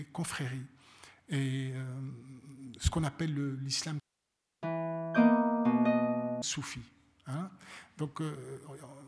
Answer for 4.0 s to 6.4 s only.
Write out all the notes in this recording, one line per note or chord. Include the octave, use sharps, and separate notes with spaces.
E3
A#3 B3 D#5 D6 G6
B2
D#5